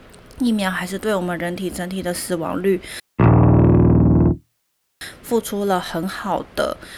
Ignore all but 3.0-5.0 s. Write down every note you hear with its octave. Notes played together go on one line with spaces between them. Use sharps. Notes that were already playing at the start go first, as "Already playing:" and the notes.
D#1 A#1